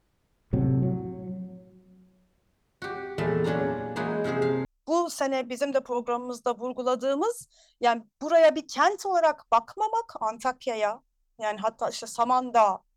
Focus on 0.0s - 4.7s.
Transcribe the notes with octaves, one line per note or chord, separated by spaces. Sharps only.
A2 C3 F#3
F#3
F#4 G4
E2 A#2 A3 A5
F#3 C#4 D4 F4 A#5
E3 G#3 A#3 D#4 F4 F#4
C3 F3 F4 G#4 C5
F5